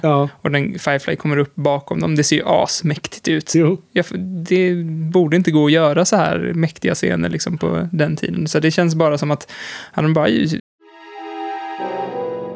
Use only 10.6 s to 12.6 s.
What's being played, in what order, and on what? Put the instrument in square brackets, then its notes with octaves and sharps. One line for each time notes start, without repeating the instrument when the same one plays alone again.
[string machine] E4 G#4 A#5
[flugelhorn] G5
[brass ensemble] C2 F#3
F#1 A#2 B4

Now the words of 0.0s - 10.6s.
Ja, Och den Firefly kommer upp bakom dem. Det ser ju asmäktigt ut. Ja, för det borde inte gå att göra så här mäktiga scener liksom på den tiden. Så det känns bara som att hade de bara